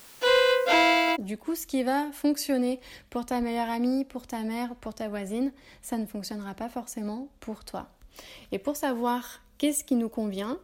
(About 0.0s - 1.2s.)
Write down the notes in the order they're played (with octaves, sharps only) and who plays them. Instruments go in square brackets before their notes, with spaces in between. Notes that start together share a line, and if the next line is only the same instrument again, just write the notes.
[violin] B4 C5
E4 F5